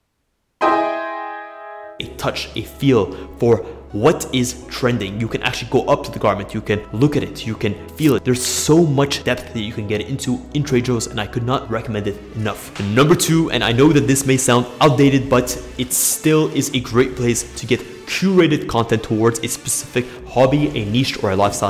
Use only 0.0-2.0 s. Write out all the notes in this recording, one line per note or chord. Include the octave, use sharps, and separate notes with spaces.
E4 G#4 D#5 G5 G#5 C6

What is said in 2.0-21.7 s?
a touch, a feel for what is trending. You can actually go up to the garment, you can look at it, you can feel it. There's so much depth that you can get into in trade shows, and I could not recommend it enough. And number two, and I know that this may sound outdated, but it still is a great place to get curated content towards a specific hobby, a niche, or a lifestyle.